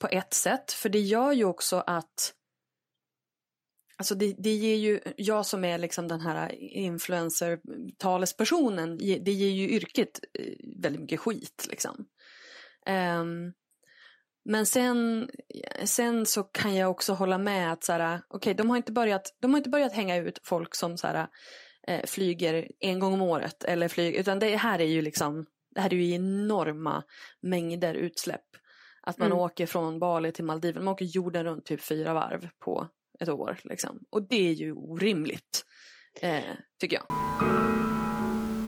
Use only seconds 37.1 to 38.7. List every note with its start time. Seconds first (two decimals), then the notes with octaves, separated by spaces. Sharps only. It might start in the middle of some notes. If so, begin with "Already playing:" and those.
Already playing: E2 D#3 A3 B5
37.40 E2 D#3 F#3 A3 D#6
37.49 E6
37.57 D#6
38.19 A2 F#3 A3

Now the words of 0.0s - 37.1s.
på ett sätt, för det gör ju också att... Alltså det, det ger ju, jag som är liksom den här influencer-talespersonen, det ger ju yrket eh, väldigt mycket skit liksom. Ehm, men sen, sen så kan jag också hålla med att så här, okej, de har inte börjat, de har inte börjat hänga ut folk som så här, eh, flyger en gång om året eller flyg, utan det här är ju liksom, det här är ju enorma mängder utsläpp. Att man Mm. åker från Bali till Maldiven, man åker jorden runt typ fyra varv på ett år. Liksom. Och det är ju orimligt, eh, tycker jag.